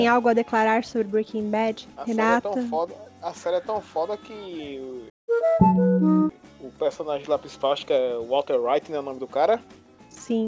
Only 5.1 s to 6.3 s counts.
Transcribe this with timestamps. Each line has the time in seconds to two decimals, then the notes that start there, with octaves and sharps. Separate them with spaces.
5.29 A#4
5.42 E5
5.61 F#3 A5
5.77 B4
6.00 D#4